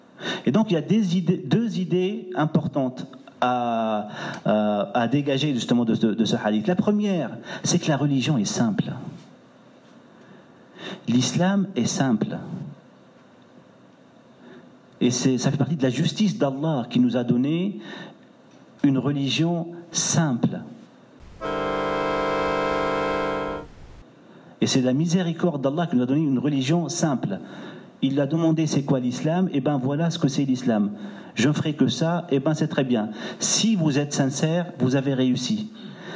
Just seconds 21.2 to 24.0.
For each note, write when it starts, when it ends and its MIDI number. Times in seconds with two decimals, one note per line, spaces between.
21.42 23.59 50
21.42 23.59 55
21.42 23.59 64
21.42 23.59 70
21.42 23.59 72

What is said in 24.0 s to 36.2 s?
Et c'est la miséricorde d'Allah qui nous a donné une religion simple. Il a demandé c'est quoi l'islam? Et eh ben voilà ce que c'est l'islam. Je ne ferai que ça, et eh ben c'est très bien. Si vous êtes sincère, vous avez réussi.